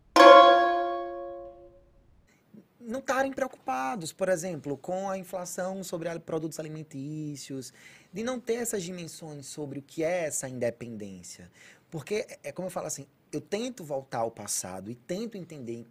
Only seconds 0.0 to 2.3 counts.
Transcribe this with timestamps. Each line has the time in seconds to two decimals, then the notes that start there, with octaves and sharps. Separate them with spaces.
0.16 F4 C#5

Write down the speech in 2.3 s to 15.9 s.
não estarem preocupados, por exemplo, com a inflação sobre produtos alimentícios, de não ter essas dimensões sobre o que é essa independência. Porque é como eu falo assim, eu tento voltar ao passado e tento entender em